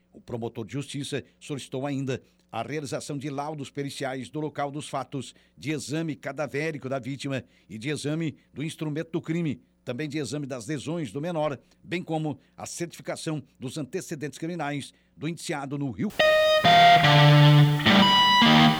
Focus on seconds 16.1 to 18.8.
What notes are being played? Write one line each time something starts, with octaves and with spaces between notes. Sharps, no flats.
D#5
E3 F5
D3
A2 G3
B5
D#3 A#3